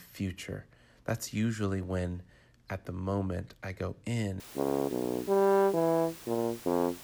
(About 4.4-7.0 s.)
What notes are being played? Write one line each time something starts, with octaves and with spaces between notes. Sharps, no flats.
C#2
B1
G3
E3
A#2
F2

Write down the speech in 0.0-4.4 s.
future. That's usually when at the moment, I go in